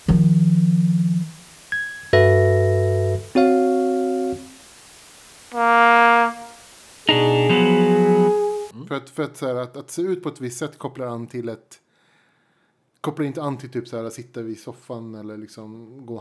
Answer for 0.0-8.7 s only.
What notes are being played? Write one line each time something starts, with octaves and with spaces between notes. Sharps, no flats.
D#3 F3
G#6
G2 F#4 A4 B4 E5 A#6
C4 F#4 C#5 F5
A#3
B2 D4 D#4 G#4
F3 F#3 B3